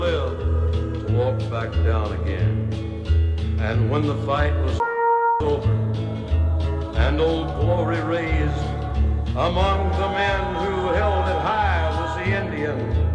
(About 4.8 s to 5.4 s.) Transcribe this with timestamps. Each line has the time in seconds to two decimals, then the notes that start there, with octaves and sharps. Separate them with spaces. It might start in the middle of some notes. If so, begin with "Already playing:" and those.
Already playing: A#4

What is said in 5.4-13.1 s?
over, and old glory raised, among the men who held it high was the Indian